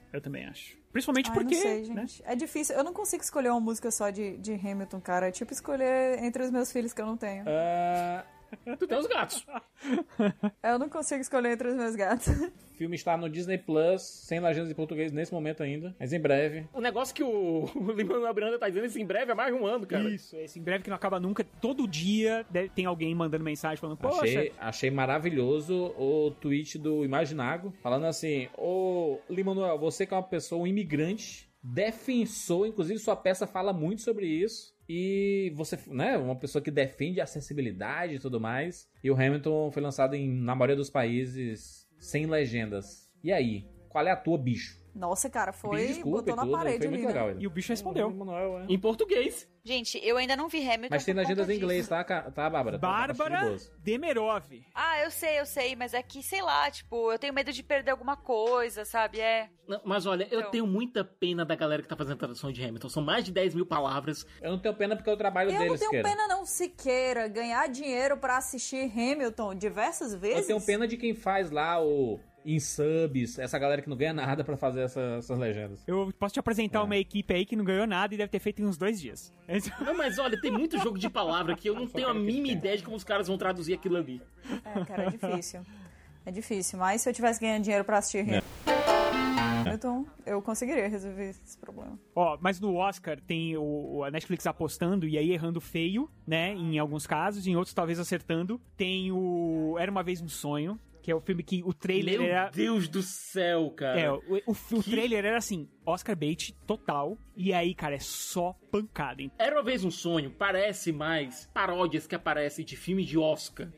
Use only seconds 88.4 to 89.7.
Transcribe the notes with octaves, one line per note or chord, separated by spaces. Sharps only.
C4 D4 D#4 A#4 D5
A3 F4 G#4
C4
A#2 A#5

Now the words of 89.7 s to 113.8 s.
Hamilton, eu conseguiria resolver esse problema. Ó, mas no Oscar tem o, o- a Netflix apostando e aí errando feio, né? Em alguns casos, em outros talvez acertando. Tem o Era uma vez um sonho, que é o filme que o trailer Meu era Deus do céu, cara. É, o, o, o trailer era assim, Oscar bait total. E aí, cara, é só pancada, hein? Era uma vez um sonho, parece mais paródias que aparecem de filme de Oscar.